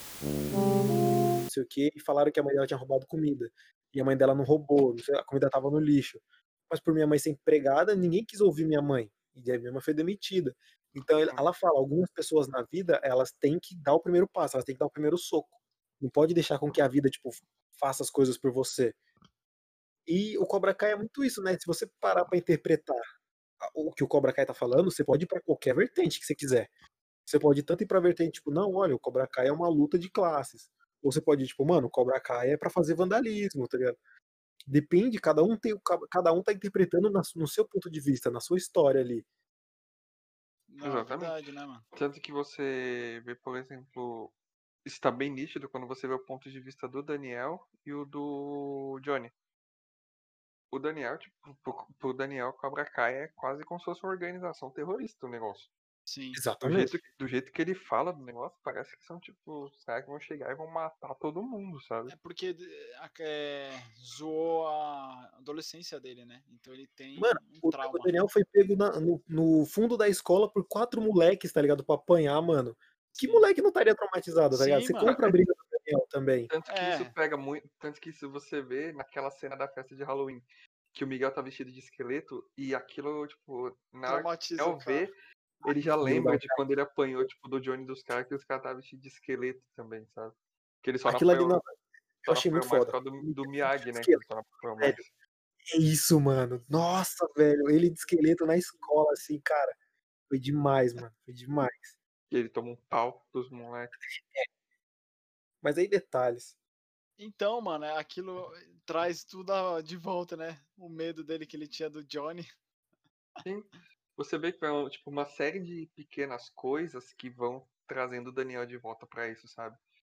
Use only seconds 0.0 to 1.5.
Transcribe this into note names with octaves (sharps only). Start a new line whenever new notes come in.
D2
C3 G3 G#3
F4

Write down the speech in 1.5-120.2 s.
sei o que, e falaram que a mãe dela tinha roubado comida. E a mãe dela não roubou, não sei, a comida tava no lixo. Mas por minha mãe ser empregada, ninguém quis ouvir minha mãe. E a minha mãe foi demitida. Então ele- ela fala, algumas pessoas na vida, elas têm que dar o primeiro passo, elas têm que dar o primeiro soco. Não pode deixar com que a vida, tipo, faça as coisas por você. E o Cobra Kai é muito isso, né? Se você parar pra interpretar o que o Cobra Kai tá falando, você pode ir pra qualquer vertente que você quiser. Você pode tanto ir pra vertente, tipo, não, olha, o Cobra Kai é uma luta de classes. Ou você pode ir, tipo, mano, o Cobra Kai é pra fazer vandalismo, tá ligado? Depende, cada um tem, o- cada um tá interpretando na- no seu ponto de vista, na sua história ali. Não, é Exatamente. verdade, né, mano? Tanto que você vê, por exemplo, está bem nítido quando você vê o ponto de vista do Daniel e o do Johnny. O Daniel, tipo, pro, pro Daniel, Cobra Kai é quase como se fosse uma organização terrorista o negócio. Sim. Do Exatamente. jeito, do jeito que ele fala do negócio, parece que são, tipo, os caras que vão chegar e vão matar todo mundo, sabe? É porque a- é, zoou a adolescência dele, né? Então ele tem Mano, um O, trauma. o Daniel foi pego na- no, no fundo da escola por quatro moleques, tá ligado? Pra apanhar, mano. Que moleque não estaria traumatizado, tá ligado? Sim, Você mano. compra a briga do Daniel também. Tanto que É. isso pega muito. Tanto que isso você vê naquela cena da festa de Halloween. Que o Miguel tá vestido de esqueleto e aquilo, tipo, na hora que o ver, ele já lembra de quando ele apanhou, tipo, do Johnny dos caras, que os caras estavam vestidos de esqueleto também, sabe? Que ele só Aquilo não ali não, eu achei muito foda. do, do Miyagi, né? Mais. É isso, mano. Nossa, velho. Ele de esqueleto na escola, assim, cara. Foi demais, mano. Foi demais. E ele toma um pau dos moleques. Mas aí detalhes. Então, mano, é aquilo traz tudo de volta, né? O medo dele que ele tinha do Johnny. Sim. Você vê que é tipo, uma série de pequenas coisas que vão trazendo o Daniel de volta pra isso, sabe?